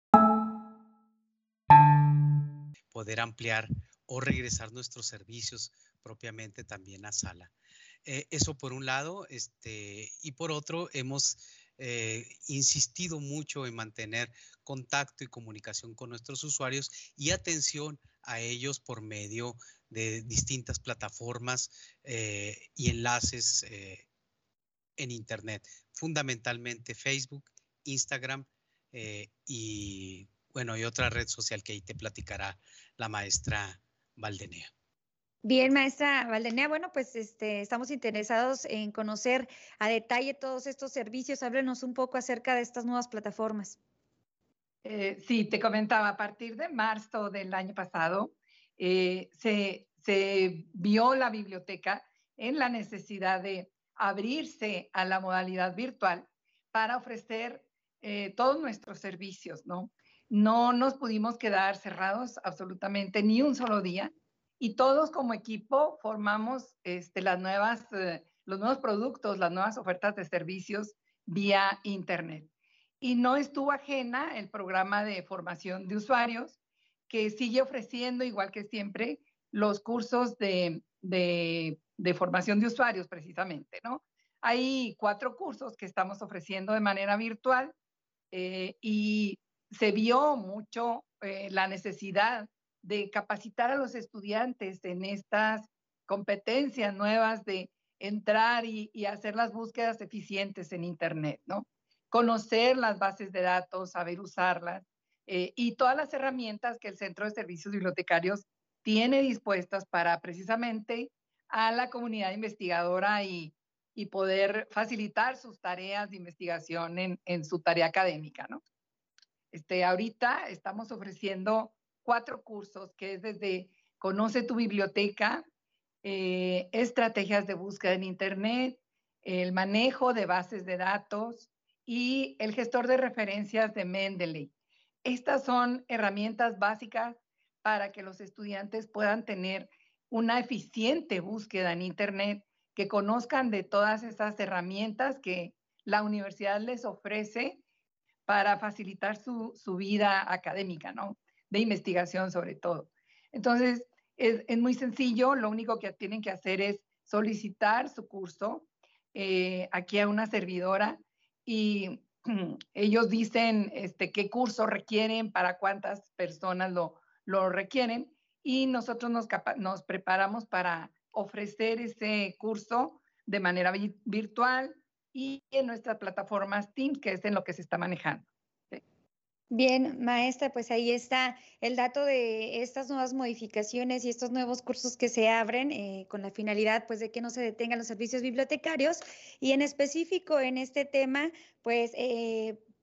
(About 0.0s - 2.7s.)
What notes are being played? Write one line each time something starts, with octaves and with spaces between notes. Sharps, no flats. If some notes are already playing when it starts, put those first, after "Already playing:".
A3 G#5 E6
D3 A5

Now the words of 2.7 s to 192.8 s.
poder ampliar o regresar nuestros servicios propiamente también a sala. Eh, eso por un lado, este, y por otro, hemos eh, insistido mucho en mantener contacto y comunicación con nuestros usuarios y atención a ellos por medio de distintas plataformas eh, y enlaces eh, en Internet, fundamentalmente Facebook, Instagram y bueno, y otra red social que ahí te platicará la maestra Valdenea. Bien, maestra Valdenea, bueno, pues este, estamos interesados en conocer a detalle todos estos servicios. Háblenos un poco acerca de estas nuevas plataformas. Eh, sí, te comentaba, a partir de marzo del año pasado, eh, se, vio la biblioteca en la necesidad de abrirse a la modalidad virtual para ofrecer eh, todos nuestros servicios, ¿no? No nos pudimos quedar cerrados absolutamente ni un solo día y todos como equipo formamos este, las nuevas, eh, los nuevos productos, las nuevas ofertas de servicios vía Internet. Y no estuvo ajena el programa de formación de usuarios, que sigue ofreciendo, igual que siempre, los cursos de, de, formación de usuarios, precisamente, ¿no? Hay cuatro cursos que estamos ofreciendo de manera virtual eh, y se vio mucho eh, la necesidad de capacitar a los estudiantes en estas competencias nuevas de entrar y, hacer las búsquedas eficientes en Internet, ¿no? Conocer las bases de datos, saber usarlas eh, y todas las herramientas que el Centro de Servicios Bibliotecarios tiene dispuestas para precisamente a la comunidad investigadora y, poder facilitar sus tareas de investigación en, en, su tarea académica, ¿no? Este, ahorita estamos ofreciendo cuatro cursos, que es desde Conoce tu biblioteca, eh, estrategias de búsqueda en Internet, el manejo de bases de datos y el gestor de referencias de Mendeley. Estas son herramientas básicas para que los estudiantes puedan tener una eficiente búsqueda en Internet, que conozcan de todas esas herramientas que la universidad les ofrece para facilitar su, su vida académica, ¿no? De investigación sobre todo. Entonces, es, muy sencillo, lo único que tienen que hacer es solicitar su curso eh, aquí a una servidora y ellos dicen este, qué curso requieren, para cuántas personas lo, lo requieren y nosotros nos, nos preparamos para ofrecer ese curso de manera virtual y en nuestra plataforma Teams, que es en lo que se está manejando. Bien, maestra, pues ahí está el dato de estas nuevas modificaciones y estos nuevos cursos que se abren eh, con la finalidad pues de que no se detengan los servicios bibliotecarios y en específico en este tema pues eh,